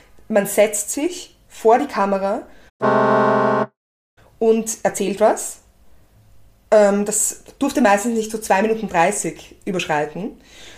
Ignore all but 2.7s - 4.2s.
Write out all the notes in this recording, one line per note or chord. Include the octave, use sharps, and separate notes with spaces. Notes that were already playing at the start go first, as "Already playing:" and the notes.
C3 G#3 A3